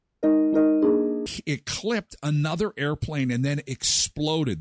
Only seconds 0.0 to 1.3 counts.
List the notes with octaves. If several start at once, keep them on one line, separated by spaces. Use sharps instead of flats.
G#3 D#4 A#4 D#5
G#3 D#4 A#4 D#5
A#3 D4 G#4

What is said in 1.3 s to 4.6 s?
it clipped another airplane and then exploded.